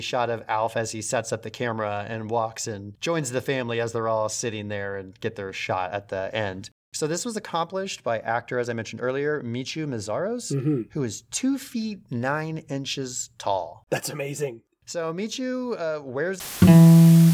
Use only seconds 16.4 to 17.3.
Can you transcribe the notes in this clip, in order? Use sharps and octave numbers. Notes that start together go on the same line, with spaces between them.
F3
E3